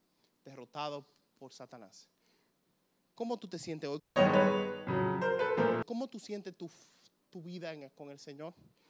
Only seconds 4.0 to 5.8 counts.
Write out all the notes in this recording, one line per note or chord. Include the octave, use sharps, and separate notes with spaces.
G2 D#3 G#3 B3 C#5 D#5
B4 C#5
F2 C#3 F#3
A#4 C5
A4 B4
A#2 F3 A3 A#4 C5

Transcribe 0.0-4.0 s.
derrotado por Satanás? ¿Cómo tú te sientes hoy?